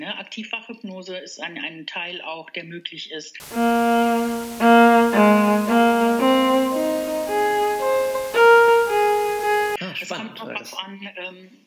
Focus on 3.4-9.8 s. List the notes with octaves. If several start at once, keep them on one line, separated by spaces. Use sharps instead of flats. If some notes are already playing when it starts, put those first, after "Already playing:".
A#3
A#3
G#3
A#3
C4
D#4
G#4
C5
A#4
G#4
G#4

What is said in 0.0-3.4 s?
Ne? Aktivfachhypnose ist ein, ein Teil auch, der möglich ist.